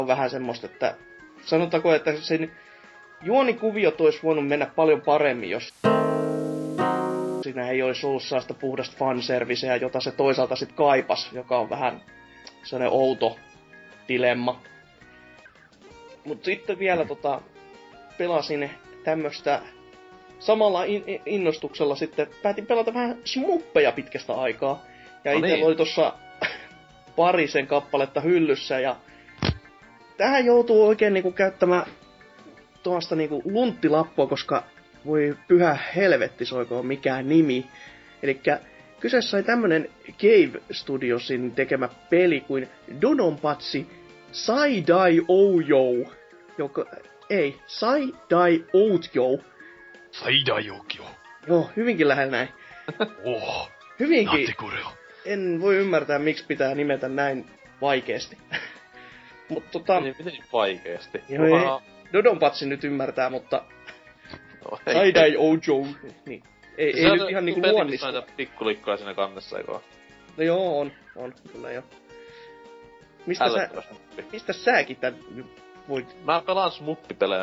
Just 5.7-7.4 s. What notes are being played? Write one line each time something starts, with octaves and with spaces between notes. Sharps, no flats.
D#3 A3 C4
F#3 C4 D#4 F#4